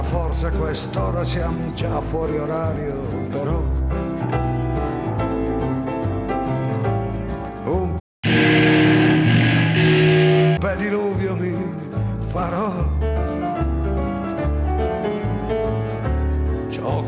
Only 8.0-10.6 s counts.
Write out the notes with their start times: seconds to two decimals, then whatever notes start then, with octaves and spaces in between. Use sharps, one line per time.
8.25 A#2 D#3 F#3 A3 A#3
9.26 A#2 D#3 E3
9.76 D#3 F#4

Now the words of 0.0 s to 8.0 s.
forse quest'ora siamo già fuori orario, però. Un